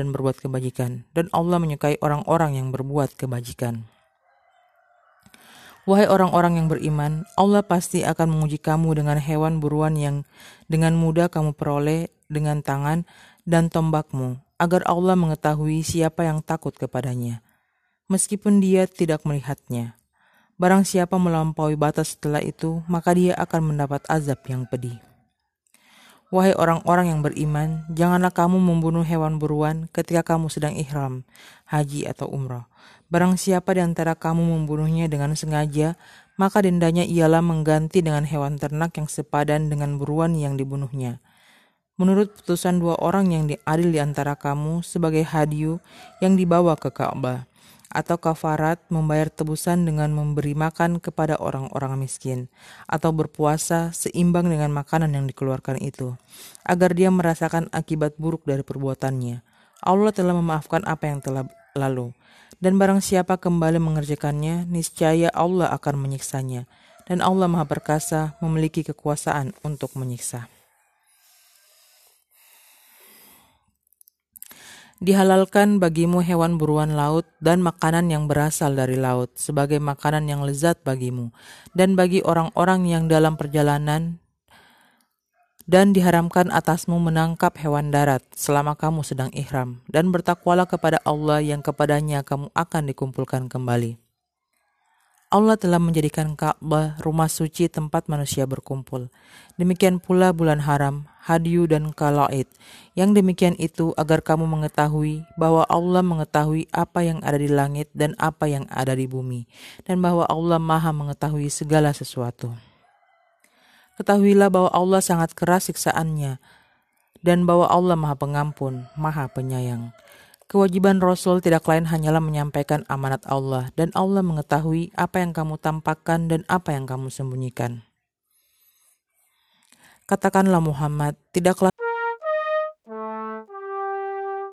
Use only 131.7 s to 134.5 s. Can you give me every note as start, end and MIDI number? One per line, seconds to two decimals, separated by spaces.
131.80 132.12 70
132.23 132.66 75
132.89 133.39 57
133.50 134.47 67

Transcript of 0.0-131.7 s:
dan berbuat kebajikan, dan Allah menyukai orang-orang yang berbuat kebajikan. Wahai orang-orang yang beriman, Allah pasti akan menguji kamu dengan hewan buruan yang dengan mudah kamu peroleh dengan tangan dan tombakmu, agar Allah mengetahui siapa yang takut kepadanya, meskipun dia tidak melihatnya. Barang siapa melampaui batas setelah itu, maka dia akan mendapat azab yang pedih. Wahai orang-orang yang beriman, janganlah kamu membunuh hewan buruan ketika kamu sedang ihram, haji atau umrah Barang siapa di antara kamu membunuhnya dengan sengaja, maka dendanya ialah mengganti dengan hewan ternak yang sepadan dengan buruan yang dibunuhnya. Menurut putusan dua orang yang diadil di antara kamu sebagai hadiu yang dibawa ke Ka'bah, atau kafarat membayar tebusan dengan memberi makan kepada orang-orang miskin, atau berpuasa seimbang dengan makanan yang dikeluarkan itu, agar dia merasakan akibat buruk dari perbuatannya. Allah telah memaafkan apa yang telah lalu. Dan barang siapa kembali mengerjakannya, niscaya Allah akan menyiksanya. Dan Allah Maha Perkasa memiliki kekuasaan untuk menyiksa. Dihalalkan bagimu hewan buruan laut dan makanan yang berasal dari laut sebagai makanan yang lezat bagimu dan bagi orang-orang yang dalam perjalanan dan diharamkan atasmu menangkap hewan darat selama kamu sedang ihram, dan bertakwalah kepada Allah yang kepadanya kamu akan dikumpulkan kembali. Allah telah menjadikan Ka'bah rumah suci tempat manusia berkumpul. Demikian pula bulan haram, hadyu dan kalaid. Yang demikian itu agar kamu mengetahui bahwa Allah mengetahui apa yang ada di langit dan apa yang ada di bumi. Dan bahwa Allah maha mengetahui segala sesuatu. Ketahuilah bahwa Allah sangat keras siksaannya dan bahwa Allah maha pengampun, maha penyayang. Kewajiban Rasul tidak lain hanyalah menyampaikan amanat Allah, dan Allah mengetahui apa yang kamu tampakkan dan apa yang kamu sembunyikan. Katakanlah Muhammad, tidaklah